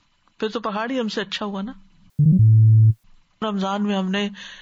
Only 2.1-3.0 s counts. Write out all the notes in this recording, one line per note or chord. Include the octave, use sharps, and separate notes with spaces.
D3
D#3
F#3
A2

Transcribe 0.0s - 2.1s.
پھر تو پہاڑی ہم سے اچھا ہوا نا۔